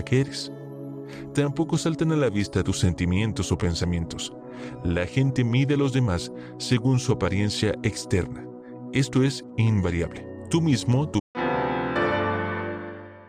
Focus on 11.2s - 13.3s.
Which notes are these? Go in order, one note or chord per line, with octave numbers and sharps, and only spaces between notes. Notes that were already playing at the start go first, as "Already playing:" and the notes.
D2 C3 F3 B3
G1 G2 F3 A3 D5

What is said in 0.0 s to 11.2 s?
que eres. Tampoco saltan a la vista tus sentimientos o pensamientos. La gente mide a los demás según su apariencia externa. Esto es invariable. Tú mismo, tú